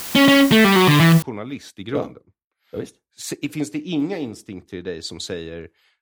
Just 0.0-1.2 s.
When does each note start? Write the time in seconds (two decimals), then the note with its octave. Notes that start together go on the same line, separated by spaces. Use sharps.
0.16 C#4
0.28 C#4
0.52 A3
0.64 G3
0.76 F#3
0.87 D3
1.00 E3